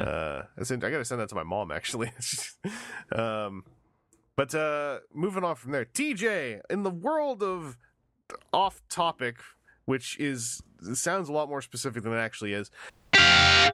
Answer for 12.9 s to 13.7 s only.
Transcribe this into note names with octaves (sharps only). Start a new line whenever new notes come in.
G4 F5